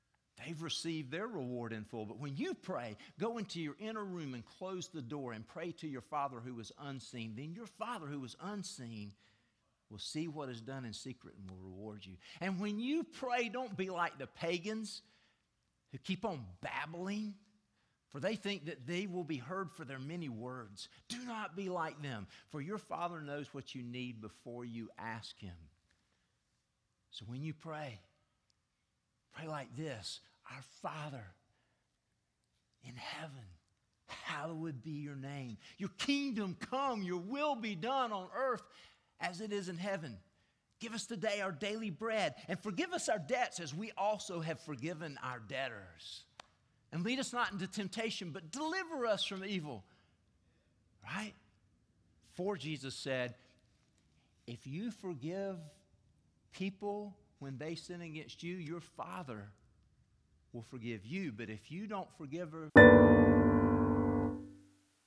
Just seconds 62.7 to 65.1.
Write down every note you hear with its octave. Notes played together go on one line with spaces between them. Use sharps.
G1 D#2 B4 D5 A6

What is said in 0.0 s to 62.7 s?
They've received their reward in full. But when you pray, go into your inner room and close the door and pray to your Father who is unseen. Then your Father who is unseen will see what is done in secret and will reward you. And when you pray, don't be like the pagans who keep on babbling, for they think that they will be heard for their many words. Do not be like them, for your Father knows what you need before you ask Him. So when you pray, Pray like this Our Father in heaven, hallowed be your name. Your kingdom come, your will be done on earth as it is in heaven. Give us today our daily bread and forgive us our debts as we also have forgiven our debtors. And lead us not into temptation, but deliver us from evil. Right? For Jesus said, If you forgive people when they sin against you, your Father will forgive you. But if you don't forgive